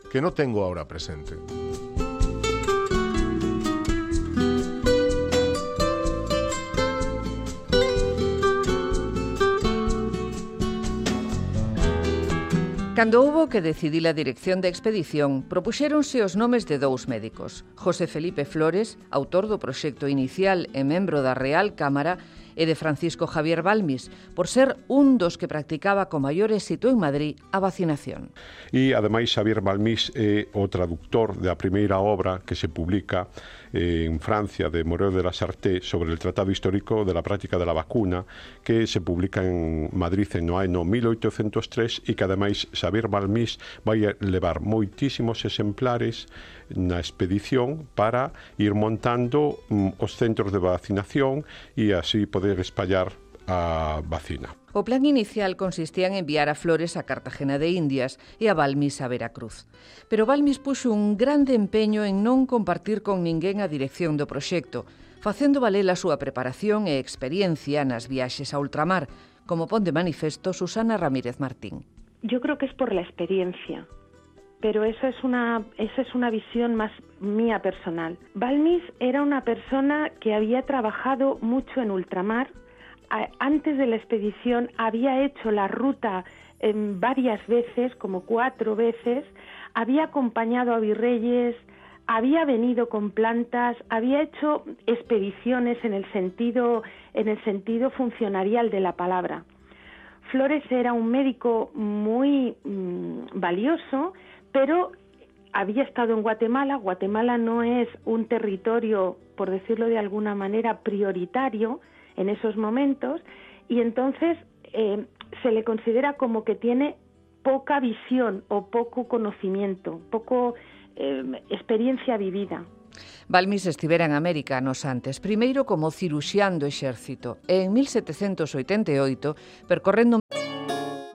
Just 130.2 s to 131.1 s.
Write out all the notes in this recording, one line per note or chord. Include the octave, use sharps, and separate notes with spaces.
A2 D3 C#4 C#5 D5
F4 G#4